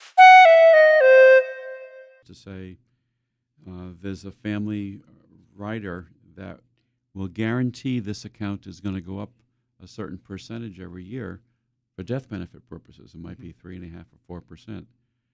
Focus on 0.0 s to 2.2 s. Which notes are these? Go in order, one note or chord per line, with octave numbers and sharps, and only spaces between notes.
F#5
E5
D#5
C5